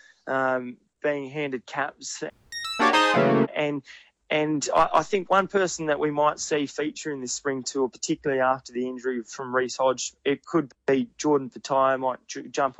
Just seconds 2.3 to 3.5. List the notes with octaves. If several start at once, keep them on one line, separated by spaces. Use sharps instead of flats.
A#6
E6
A#3 D4 F#4 G4 C#5 D5
D#4 G#4 C5 A5 C6 D#6
C#3 E3 F#3 A3 A#3